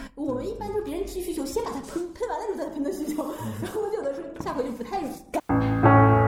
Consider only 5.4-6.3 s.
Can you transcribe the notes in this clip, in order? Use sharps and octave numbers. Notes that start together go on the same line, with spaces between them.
A1
A2 A3 C#4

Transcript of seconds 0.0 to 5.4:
我们一般就别人提需求，先把他喷喷完了之后再喷的需求，然后我有的时候下回就不太